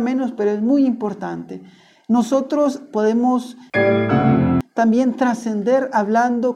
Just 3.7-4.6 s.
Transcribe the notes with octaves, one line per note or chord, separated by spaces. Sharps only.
A2 G3 D5 G#6 C7 D7
C#2 C3 A3 F#5 E6
F2 C3